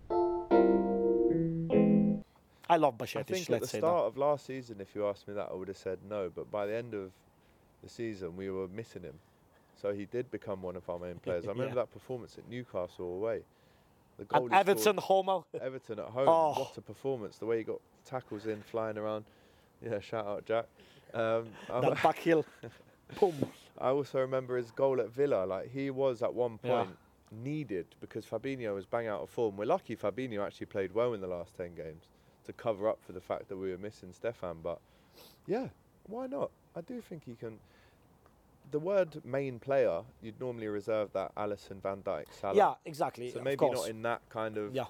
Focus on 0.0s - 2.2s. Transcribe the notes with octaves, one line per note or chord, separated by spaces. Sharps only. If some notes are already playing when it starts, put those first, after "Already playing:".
F4 A4 E5
G3 C4 E4 F4 A#4
E3
E3 G#3 B3 C4